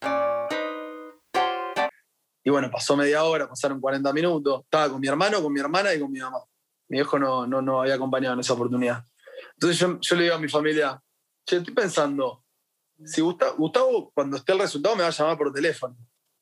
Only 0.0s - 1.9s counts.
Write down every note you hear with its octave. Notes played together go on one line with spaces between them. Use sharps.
A#2 C#4 D5
D#4 B4 C5
F4 G4 C5 C#5 F#5
G3 A3 C4 D5 F#5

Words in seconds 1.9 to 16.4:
Y bueno, pasó media hora, pasaron 40 minutos. Estaba con mi hermano, con mi hermana y con mi mamá. Mi hijo no, no, no había acompañado en esa oportunidad. Entonces yo, yo le digo a mi familia, che, estoy pensando, si Gustavo, Gustavo, cuando esté el resultado me va a llamar por teléfono.